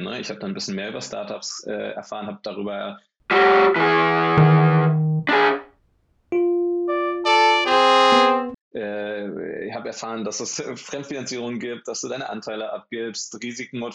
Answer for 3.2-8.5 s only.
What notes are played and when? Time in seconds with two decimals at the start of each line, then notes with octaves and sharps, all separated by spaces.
3.31 G3 F#4
3.76 E3 G#4
4.37 D#3
5.29 D4 G#4
6.32 F4
6.88 D5
7.26 A4 D5
7.66 C4 G#4
8.12 B3